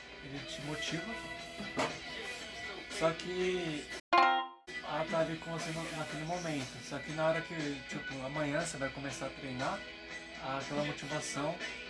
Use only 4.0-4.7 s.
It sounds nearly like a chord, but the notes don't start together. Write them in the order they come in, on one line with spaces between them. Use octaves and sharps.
F4 C4 A#4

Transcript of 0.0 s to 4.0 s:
ele te motiva. Só que